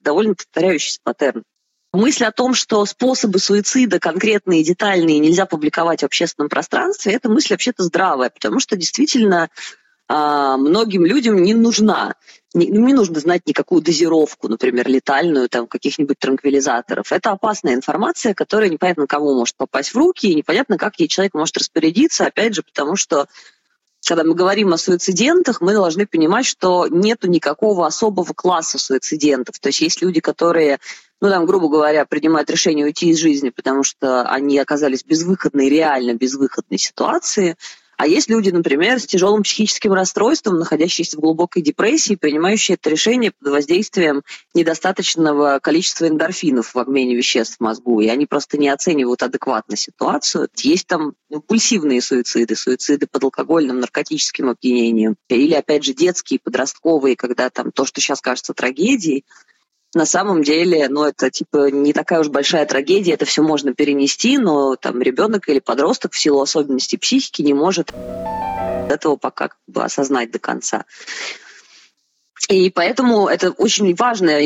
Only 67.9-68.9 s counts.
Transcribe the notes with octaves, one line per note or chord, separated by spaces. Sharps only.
F#2 F#3 B3 D#5
E5
A5
G5
F#2 F#3 B3 E5
D#5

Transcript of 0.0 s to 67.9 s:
довольно повторяющийся паттерн. Мысль о том, что способы суицида конкретные, детальные нельзя публиковать в общественном пространстве, это мысль вообще-то здравая, потому что действительно а, многим людям не нужна. Не, ну, не нужно знать никакую дозировку, например, летальную там каких-нибудь транквилизаторов. Это опасная информация, которая непонятно кому может попасть в руки, и непонятно, как ей человек может распорядиться, опять же, потому что когда мы говорим о суицидентах, мы должны понимать, что нету никакого особого класса суицидентов. То есть есть люди, которые, ну там, грубо говоря, принимают решение уйти из жизни, потому что они оказались в безвыходной, реально безвыходной ситуации– а есть люди, например, с тяжелым психическим расстройством, находящиеся в глубокой депрессии, принимающие это решение под воздействием недостаточного количества эндорфинов в обмене веществ в мозгу, и они просто не оценивают адекватно ситуацию. Есть там импульсивные суициды, суициды под алкогольным, наркотическим опьянением, или, опять же, детские, подростковые, когда там то, что сейчас кажется трагедией, на самом деле, ну, это типа не такая уж большая трагедия, это все можно перенести, но там ребенок или подросток в силу особенностей психики не может